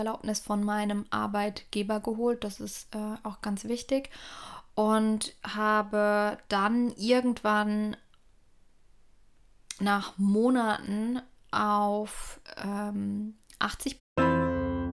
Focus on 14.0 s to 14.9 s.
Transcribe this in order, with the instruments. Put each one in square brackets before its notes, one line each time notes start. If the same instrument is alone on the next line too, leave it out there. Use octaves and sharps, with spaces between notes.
[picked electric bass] F2 C4 [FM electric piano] E3 E6 A6 [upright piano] C5 B5
[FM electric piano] C#2